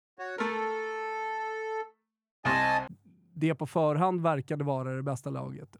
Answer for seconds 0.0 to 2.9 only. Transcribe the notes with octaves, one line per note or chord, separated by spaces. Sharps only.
F#4 C#5
A3 A4 A#4
C2 C3 D#5 G#5 A5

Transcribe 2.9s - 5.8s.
det på förhand verkade vara det bästa laget.